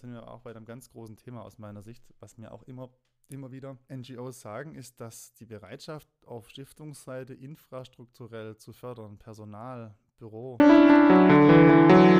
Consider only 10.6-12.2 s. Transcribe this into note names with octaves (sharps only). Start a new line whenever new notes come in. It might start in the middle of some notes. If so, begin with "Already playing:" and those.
Already playing: C#4 D4
E4
D4
F#3
D3
E3
E3
F#3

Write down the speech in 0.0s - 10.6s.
sind wir auch bei einem ganz großen Thema aus meiner Sicht, was mir auch immer, immer wieder NGOs sagen, ist, dass die Bereitschaft auf Stiftungsseite infrastrukturell zu fördern, Personal, Büro,